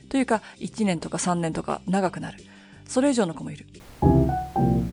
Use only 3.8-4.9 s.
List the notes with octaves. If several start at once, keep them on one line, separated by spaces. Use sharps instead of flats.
C#2 C3 E3 G#5
F#5
C2 A#2 F3 G5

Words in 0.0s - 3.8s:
というか、1年とか3年とか長くなる。それ以上の子もいる。